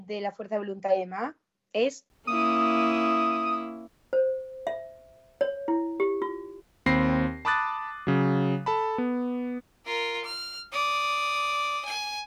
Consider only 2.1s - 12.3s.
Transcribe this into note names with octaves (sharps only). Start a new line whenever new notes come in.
A#3 C#4 E4 D#6
C5
E5
C#5
E4
G4
F4
D#2 C4 B5 A#6 C7
A5 B5 D6 D#6 F#6 A6
C#3 F#3
A4 A5 B5
B3
F4 A#4
F6
D5 D#6
G#5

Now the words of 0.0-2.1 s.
de la fuerza de voluntad y demás, es